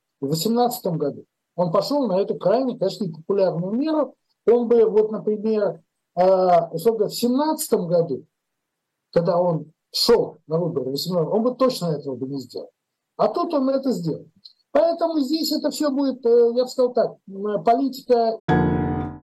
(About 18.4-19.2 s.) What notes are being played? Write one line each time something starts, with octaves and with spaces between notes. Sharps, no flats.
F1 D3 F3 A#3 F#5 G#6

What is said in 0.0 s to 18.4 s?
в 2018 году. Он пошел на эту крайне, конечно, популярную меру. Он бы, вот, например, э, условно, в 2017 году, когда он шел на выборы, 18, он бы точно этого бы не сделал. А тут он это сделал. Поэтому здесь это все будет, э, я бы сказал так, политика